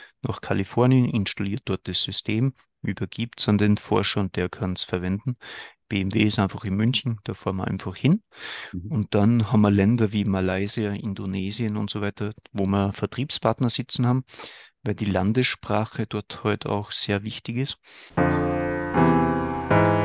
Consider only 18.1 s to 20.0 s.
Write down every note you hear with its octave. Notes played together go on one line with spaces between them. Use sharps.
F2 D3 F3
E2 C3 E3
G#2 E3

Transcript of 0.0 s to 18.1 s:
nach Kalifornien, installiert dort das System, übergibt es an den Forscher und der kann es verwenden. BMW ist einfach in München, da fahren wir einfach hin. Mhm. Und dann haben wir Länder wie Malaysia, Indonesien und so weiter, wo wir Vertriebspartner sitzen haben, weil die Landessprache dort halt auch sehr wichtig ist.